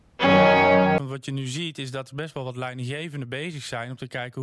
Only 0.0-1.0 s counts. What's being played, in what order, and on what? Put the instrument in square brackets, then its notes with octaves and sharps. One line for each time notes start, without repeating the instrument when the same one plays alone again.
[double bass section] F#2 D#3 [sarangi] C#4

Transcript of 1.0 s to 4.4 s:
Want wat je nu ziet is dat er best wel wat leidinggevenden bezig zijn kijken